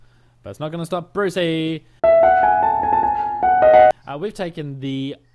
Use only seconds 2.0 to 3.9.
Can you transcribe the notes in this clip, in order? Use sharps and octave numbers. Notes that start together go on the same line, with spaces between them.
E5
F#5
G#5
A5
G#5
A5
G#5
F#5
D#5
F#5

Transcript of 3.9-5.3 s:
Uh, we've taken the